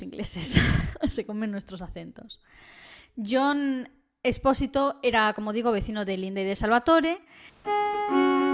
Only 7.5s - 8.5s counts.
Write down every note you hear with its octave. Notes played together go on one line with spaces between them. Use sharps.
G#4
C#4 F#4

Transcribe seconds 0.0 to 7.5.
ingleses, se comen nuestros acentos. John Espósito era, como digo, vecino de Linda y de Salvatore